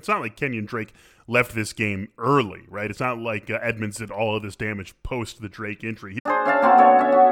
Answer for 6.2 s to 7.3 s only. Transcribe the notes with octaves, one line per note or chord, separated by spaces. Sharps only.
D4 G#4 C5
C#4 E5 F5 A5
A#3 C4 F#4 C6
D3 B3 A4 C#5
C#4 E5
F#4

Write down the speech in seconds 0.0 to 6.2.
it's not like Kenyon Drake left this game early, right? It's not like uh, Edmonds did all of this damage post the Drake injury. He